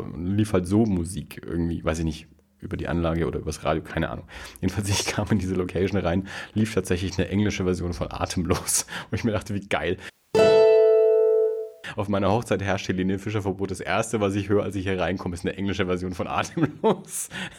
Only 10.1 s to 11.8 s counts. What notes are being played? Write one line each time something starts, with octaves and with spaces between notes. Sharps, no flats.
A4 B4 E5